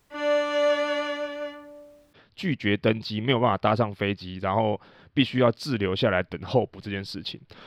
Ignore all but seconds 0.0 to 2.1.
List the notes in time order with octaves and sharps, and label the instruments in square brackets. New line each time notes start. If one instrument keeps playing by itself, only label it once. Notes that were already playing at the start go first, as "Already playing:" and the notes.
[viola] D4 D5